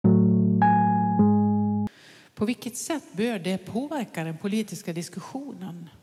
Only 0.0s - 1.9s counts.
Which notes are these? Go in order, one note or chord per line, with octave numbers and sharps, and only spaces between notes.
A2 F#3 A3
G#5
G#2 G#3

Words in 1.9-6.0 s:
På vilket sätt bör det påverka den politiska diskussionen?